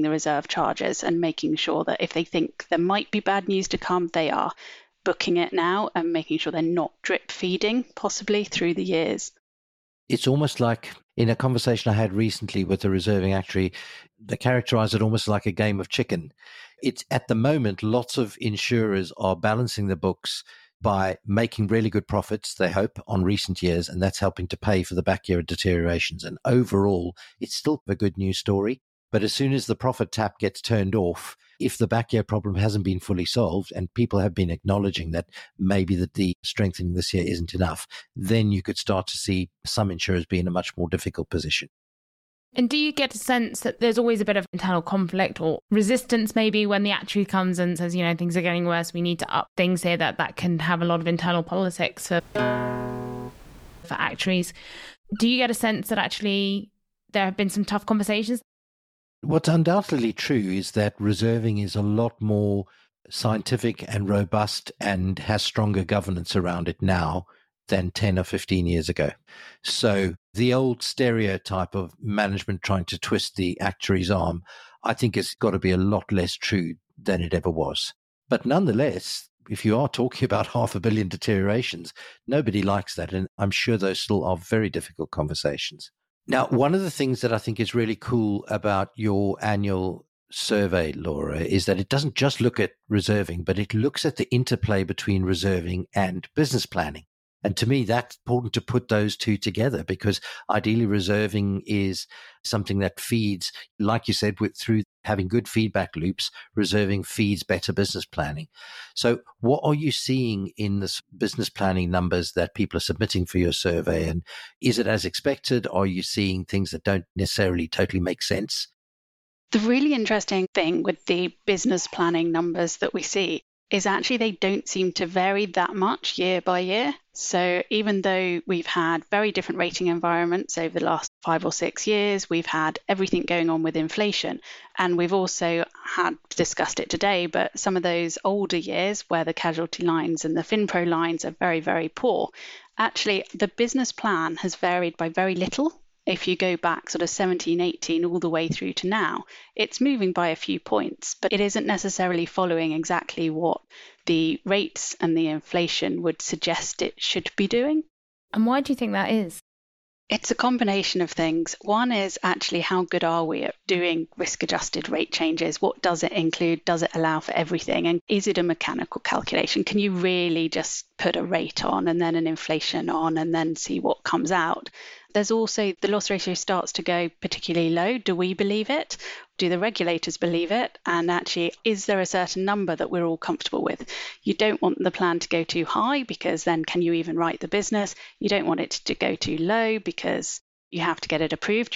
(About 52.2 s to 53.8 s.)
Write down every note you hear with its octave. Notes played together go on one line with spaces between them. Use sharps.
B2 G#3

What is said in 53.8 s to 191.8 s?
for actuaries. Do you get a sense that actually there have been some tough conversations? What's undoubtedly true is that reserving is a lot more scientific and robust and has stronger governance around it now than 10 or 15 years ago. So the old stereotype of management trying to twist the actuary's arm, I think has got to be a lot less true than it ever was. But nonetheless, if you are talking about half a billion deteriorations, nobody likes that. And I'm sure those still are very difficult conversations. Now, one of the things that I think is really cool about your annual survey, Laura, is that it doesn't just look at reserving, but it looks at the interplay between reserving and business planning. And to me, that's important to put those two together because ideally reserving is something that feeds, like you said, with through having good feedback loops, reserving feeds better business planning. So what are you seeing in the business planning numbers that people are submitting for your survey? And is it as expected? Are you seeing things that don't necessarily totally make sense? The really interesting thing with the business planning numbers that we see is actually they don't seem to vary that much year by year. So even though we've had very different rating environments over the last five or six years, we've had everything going on with inflation. And we've also had discussed it today, but some of those older years where the casualty lines and the FinPro lines are very, very poor, actually the business plan has varied by very little if you go back sort of 17, 18, all the way through to now, it's moving by a few points, but it isn't necessarily following exactly what the rates and the inflation would suggest it should be doing. And why do you think that is? It's a combination of things. One is actually how good are we at doing risk adjusted rate changes? What does it include? Does it allow for everything? And is it a mechanical calculation? Can you really just put a rate on and then an inflation on and then see what comes out? There's also the loss ratio starts to go particularly low. Do we believe it? Do the regulators believe it? And actually, is there a certain number that we're all comfortable with? You don't want the plan to go too high because then can you even write the business? You don't want it to go too low because you have to get it approved.